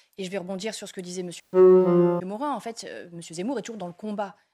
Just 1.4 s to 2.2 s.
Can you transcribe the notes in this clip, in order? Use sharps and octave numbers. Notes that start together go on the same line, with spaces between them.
F#3
F3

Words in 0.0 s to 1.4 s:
et je vais rebondir sur ce que disait M.